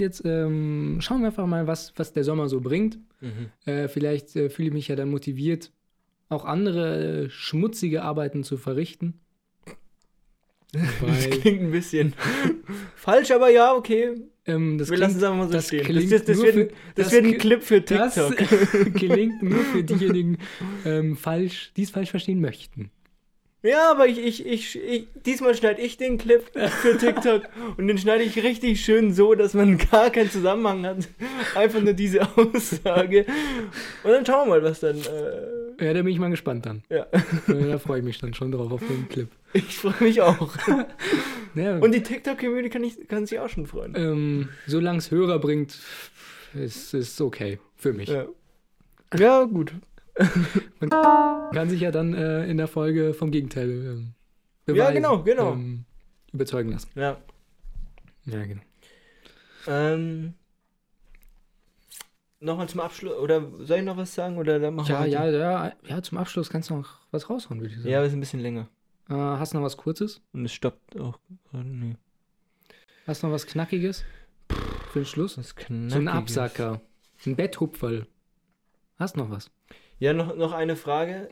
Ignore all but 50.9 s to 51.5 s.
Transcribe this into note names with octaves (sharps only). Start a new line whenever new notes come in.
D#4
D4